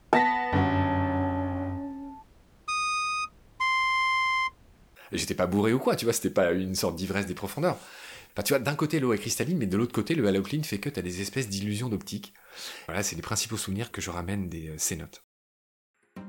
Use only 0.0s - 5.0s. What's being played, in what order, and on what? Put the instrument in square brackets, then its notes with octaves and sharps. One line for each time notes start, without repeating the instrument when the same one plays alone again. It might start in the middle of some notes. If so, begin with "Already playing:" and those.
[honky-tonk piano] B3 A#6 B6 [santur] A5
[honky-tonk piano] G1 F#3 [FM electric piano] F#2 [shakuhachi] C#4
[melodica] D#6
C6